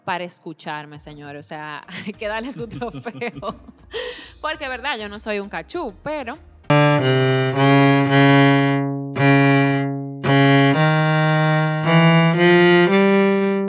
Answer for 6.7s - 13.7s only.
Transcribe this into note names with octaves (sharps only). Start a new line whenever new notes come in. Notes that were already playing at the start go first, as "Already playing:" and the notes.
Already playing: D3
C3
C#3
C#3
C#3
C#3
D#3
E3
F3
G3